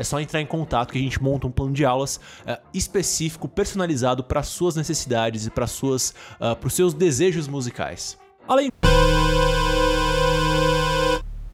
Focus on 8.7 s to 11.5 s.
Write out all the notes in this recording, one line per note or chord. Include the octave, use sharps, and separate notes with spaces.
D1 D#3 B4 C5